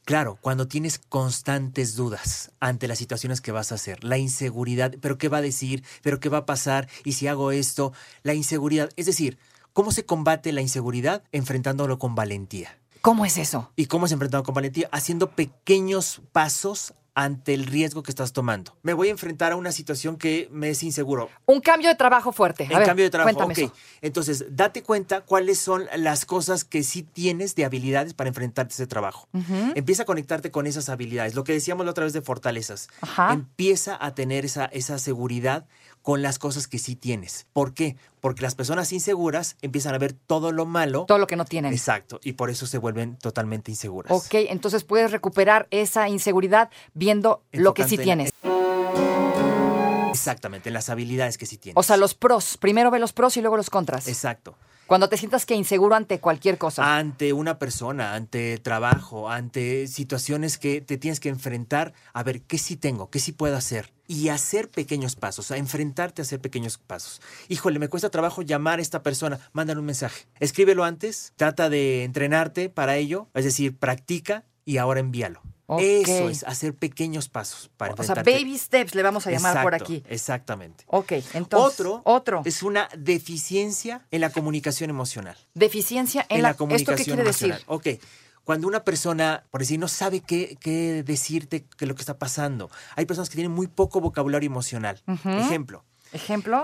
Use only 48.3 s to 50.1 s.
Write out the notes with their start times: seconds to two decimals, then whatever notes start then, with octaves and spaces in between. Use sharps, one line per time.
48.44 F#3 F#4
48.95 G3 C#4 B4 C5
49.34 D3 G#3 G#4
49.75 G#5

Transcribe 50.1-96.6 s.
Exactamente, en las habilidades que sí tienes. O sea, los pros. Primero ve los pros y luego los contras. Exacto. Cuando te sientas que inseguro ante cualquier cosa. ante una persona, ante trabajo, ante situaciones que te tienes que enfrentar, a ver qué sí tengo, qué sí puedo hacer. Y hacer pequeños pasos, a enfrentarte a hacer pequeños pasos. Híjole, me cuesta trabajo llamar a esta persona, mándale un mensaje. Escríbelo antes, trata de entrenarte para ello, es decir, practica y ahora envíalo. Eso es, hacer pequeños pasos para o sea, baby steps le vamos a llamar por aquí. Exactamente. Ok, entonces. Otro, Otro. es una deficiencia en la comunicación emocional Deficiencia en, en la, la, comunicación ¿Esto qué quiere emocional. decir? Ok. Cuando una persona, por decir, no sabe qué, qué decirte, qué es lo que está pasando. Hay personas que tienen muy poco vocabulario emocional. Ejemplo, Ejemplo.